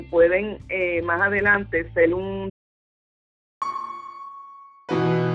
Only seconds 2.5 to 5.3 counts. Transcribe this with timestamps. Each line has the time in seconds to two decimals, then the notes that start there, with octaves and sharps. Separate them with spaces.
3.62 C#6
4.89 B2 E3 F#4 B4